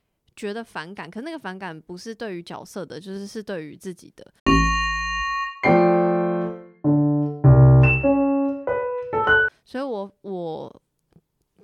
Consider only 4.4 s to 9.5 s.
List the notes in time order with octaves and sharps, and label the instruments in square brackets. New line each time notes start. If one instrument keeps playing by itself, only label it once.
[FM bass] A1 [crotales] C#6 A#6 F7
[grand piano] F3 A3 D5 G5 C7
D3
C2
E7
C#4
B4
A4
F#6